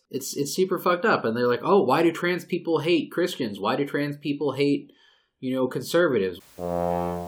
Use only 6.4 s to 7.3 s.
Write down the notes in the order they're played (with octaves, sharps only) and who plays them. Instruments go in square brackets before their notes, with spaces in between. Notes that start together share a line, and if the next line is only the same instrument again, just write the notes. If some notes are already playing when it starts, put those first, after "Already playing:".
[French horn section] F2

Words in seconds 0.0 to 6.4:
It's it's super fucked up, and they're like, oh, why do trans people hate Christians? Why do trans people hate, you know, conservatives?